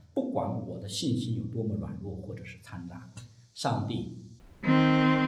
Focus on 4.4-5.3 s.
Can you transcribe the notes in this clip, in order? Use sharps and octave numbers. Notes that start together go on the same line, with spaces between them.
D#3 C4